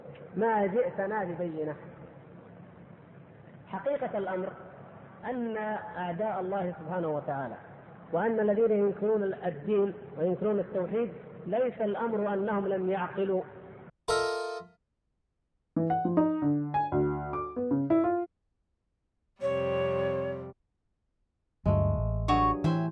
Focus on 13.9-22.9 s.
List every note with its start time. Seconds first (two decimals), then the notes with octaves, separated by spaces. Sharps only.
14.08 F4 A4 A#4 D#5 E5
15.76 E3
15.90 F#5
16.05 F3
16.17 D#4
16.42 D3
16.74 G#5
16.92 D2
17.33 D6
17.56 B3
17.71 C#3
17.90 E4
18.04 F4
19.41 F2 C3 G3 C#5
21.66 D2 G2 F#3 G#3 A3
21.98 A1
22.28 G2 F#3 F#4 G#4 C#5
22.64 A2 E3 C5 E5 G5 G#5